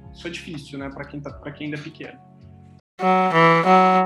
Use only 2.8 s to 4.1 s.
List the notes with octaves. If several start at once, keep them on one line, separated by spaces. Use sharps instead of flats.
F#3
E3
F#3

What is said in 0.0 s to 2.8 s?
isso é difícil, né, para quem, tá, quem ainda é pequeno.